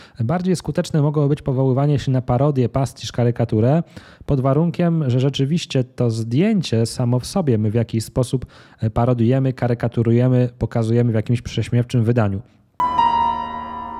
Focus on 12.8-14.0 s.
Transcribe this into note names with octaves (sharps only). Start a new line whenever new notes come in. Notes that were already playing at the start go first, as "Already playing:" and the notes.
Already playing: D#2 B5
A#5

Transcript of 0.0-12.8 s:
Bardziej skuteczne mogło być powoływanie się na parodię, pastisz, karykaturę, pod warunkiem, że rzeczywiście to zdjęcie samo w sobie my w jakiś sposób parodujemy, karykaturujemy, pokazujemy w jakimś prześmiewczym wydaniu.